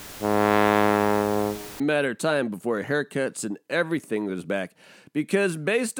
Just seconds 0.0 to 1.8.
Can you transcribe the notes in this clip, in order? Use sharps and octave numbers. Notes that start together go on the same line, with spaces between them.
G#2